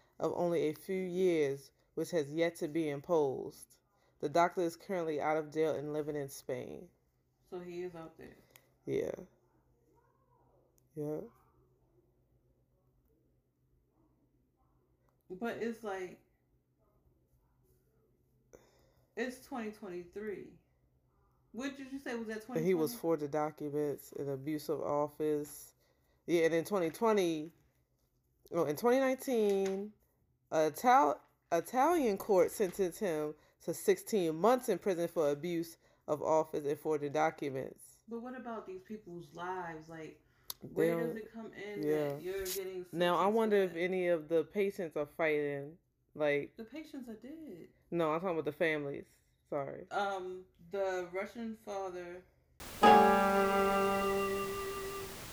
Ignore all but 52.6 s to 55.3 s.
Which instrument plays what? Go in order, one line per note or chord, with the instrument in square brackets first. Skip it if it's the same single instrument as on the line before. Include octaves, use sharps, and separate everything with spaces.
[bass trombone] G3 [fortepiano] A3 F#5 [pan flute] G4 [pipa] G#4 C#5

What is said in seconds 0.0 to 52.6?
of only a few years, which has yet to be imposed. The doctor is currently out of jail and living in Spain. So he is out there. Yeah. Yeah. But it's like it's 2023. What did you say was that 20? He was for the documents and abuse of office. Yeah, and in 2020, oh, in 2019, a Ital- Italian court sentenced him to 16 months in prison for abuse of office and for the documents. But what about these people's lives? Like, where does it come in yeah. that you're getting? Now, I wonder if any of the patients are fighting. Like, the patients are dead. no, I'm talking about the families. Sorry. Um, the Russian father